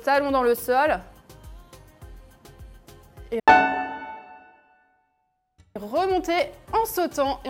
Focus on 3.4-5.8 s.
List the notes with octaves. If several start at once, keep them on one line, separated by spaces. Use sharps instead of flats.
F#5 A5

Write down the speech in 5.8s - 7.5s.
remontez en sautant et